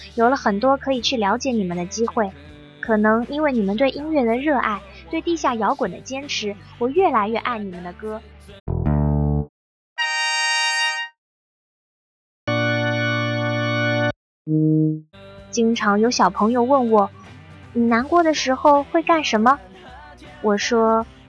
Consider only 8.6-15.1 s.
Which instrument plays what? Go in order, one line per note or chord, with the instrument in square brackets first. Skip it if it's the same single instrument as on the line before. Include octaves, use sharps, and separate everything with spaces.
[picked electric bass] E1
D2
[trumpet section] D#5 G5 A#5
[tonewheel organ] A#2 D4 D5 F#5 C#6
[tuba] D#3